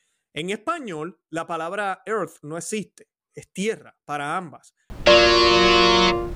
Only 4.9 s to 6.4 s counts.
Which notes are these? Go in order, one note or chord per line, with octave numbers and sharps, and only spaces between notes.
A#2 F#3 A#3 F4 D5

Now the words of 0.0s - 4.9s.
En español, la palabra earth no existe, es tierra para ambas